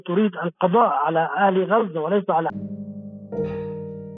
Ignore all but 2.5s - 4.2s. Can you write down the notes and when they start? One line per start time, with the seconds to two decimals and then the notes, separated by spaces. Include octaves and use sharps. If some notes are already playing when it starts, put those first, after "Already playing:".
Already playing: G#2 D#3 G3
3.32 G2 D#3 G3 A#4